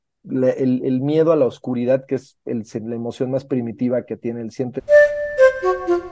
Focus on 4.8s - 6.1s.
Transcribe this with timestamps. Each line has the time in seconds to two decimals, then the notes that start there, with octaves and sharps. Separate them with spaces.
4.89 D5
5.38 C5
5.62 F#4
5.87 F4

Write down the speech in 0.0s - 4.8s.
el, miedo a la oscuridad, que es la emoción más primitiva que tiene, el siente